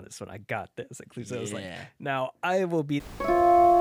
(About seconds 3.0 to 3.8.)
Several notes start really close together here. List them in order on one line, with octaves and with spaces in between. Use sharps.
C#5 E5 F4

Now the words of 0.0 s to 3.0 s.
this one. I got this. And Clouseau's like, now I will be